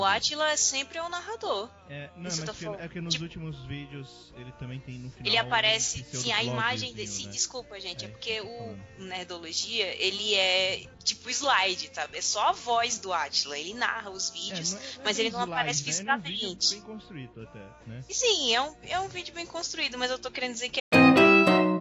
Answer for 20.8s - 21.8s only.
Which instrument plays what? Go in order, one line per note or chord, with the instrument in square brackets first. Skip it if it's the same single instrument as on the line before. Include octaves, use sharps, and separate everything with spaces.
[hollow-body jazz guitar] G#2 E3 C4 [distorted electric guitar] D#5
[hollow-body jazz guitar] G3 E4 G4 [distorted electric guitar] E5
[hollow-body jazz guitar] F#3 D#4 C6